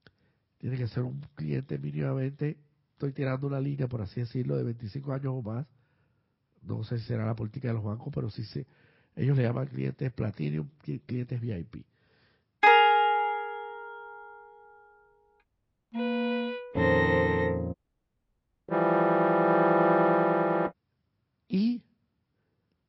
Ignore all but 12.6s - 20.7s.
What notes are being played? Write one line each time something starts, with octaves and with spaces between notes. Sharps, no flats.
G#4 A#4
A#3 B4
F2 A#2 D#3 C#4 A4 C5 A#6
E3 F3 G3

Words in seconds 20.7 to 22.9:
Y,